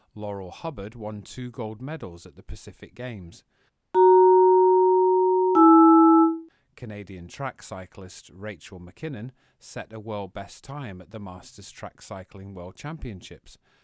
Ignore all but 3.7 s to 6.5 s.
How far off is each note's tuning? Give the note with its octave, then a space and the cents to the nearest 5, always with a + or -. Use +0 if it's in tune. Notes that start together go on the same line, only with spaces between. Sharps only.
F#4 +0 A#5 +0
E4 -15 G#5 +40 E6 +0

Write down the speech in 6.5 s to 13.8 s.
Canadian track cyclist Rachel McKinnon set a world best time at the Masters Track Cycling World Championships,